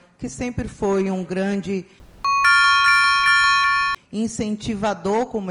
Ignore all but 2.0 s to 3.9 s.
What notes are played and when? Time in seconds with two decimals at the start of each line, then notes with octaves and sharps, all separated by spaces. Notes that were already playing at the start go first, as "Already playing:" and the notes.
2.25 C#6
2.44 F6 A6 D7
2.64 C#6
2.84 F6 A6 D7
3.04 C#6
3.24 F6 A6 D7
3.44 C#6
3.64 F6 A6 D7